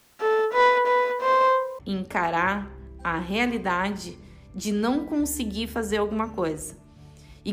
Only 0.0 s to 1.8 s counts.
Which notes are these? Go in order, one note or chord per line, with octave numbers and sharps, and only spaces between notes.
A4
B4
B4
C5